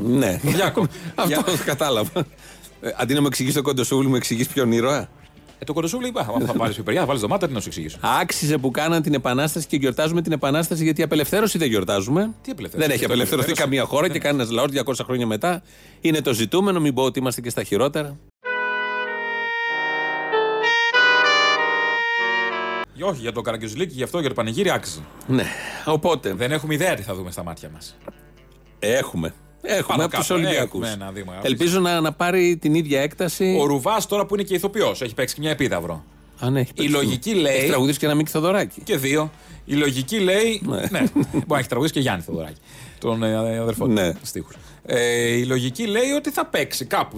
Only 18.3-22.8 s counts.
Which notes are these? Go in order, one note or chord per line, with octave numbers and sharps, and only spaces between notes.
B2 G#3 B4
A#4
C3 D#3 F#3
A4
A#4
G2 D#3 G#3 B4
D5
A#4
A#2 F#3
E4